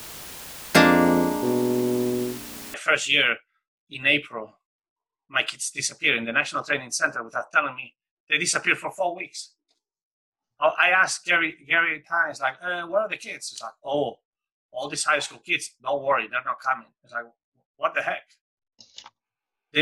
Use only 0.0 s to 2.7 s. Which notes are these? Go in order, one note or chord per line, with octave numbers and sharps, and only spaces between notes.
F2 G#3 A#3 D4
B2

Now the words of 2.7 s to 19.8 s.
first year in April, my kids disappeared in the National Training Center without telling me. They disappeared for four weeks. I asked Gary Gary times like, uh, "Where are the kids?" It's like, "Oh, all these high school kids. Don't worry, they're not coming." It's like, "What the heck?" They